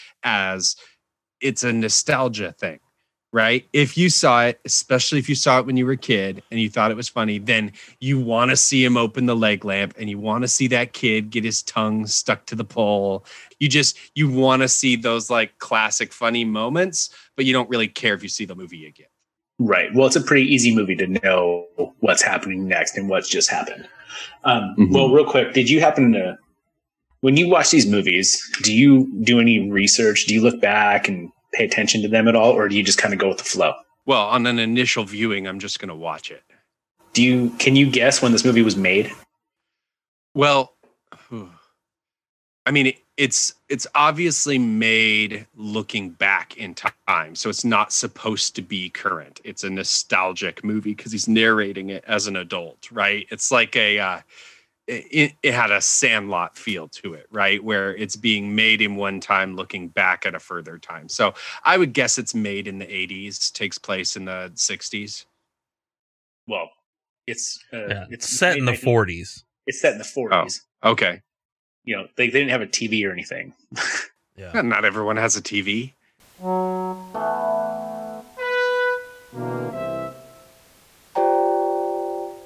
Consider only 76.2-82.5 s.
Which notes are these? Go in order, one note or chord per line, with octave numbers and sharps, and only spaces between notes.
F#3
E3 A3 B3
B4
B2 D3 E3 A#3
C2 E3 C5 E5
F4 G4 C5 D5 G5 A#5